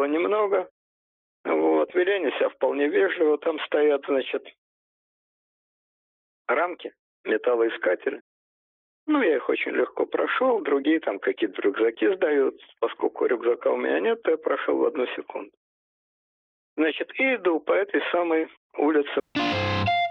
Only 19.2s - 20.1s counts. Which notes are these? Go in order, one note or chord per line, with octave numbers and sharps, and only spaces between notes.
D4 F4
G2 C5
F5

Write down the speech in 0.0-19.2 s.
немного. Вот, вели себя вполне вежливо. Там стоят, значит, рамки, металлоискатели. Ну, я их очень легко прошел, другие там какие-то рюкзаки сдают. Поскольку рюкзака у меня нет, то я прошел в одну секунду. Значит, и иду по этой самой улице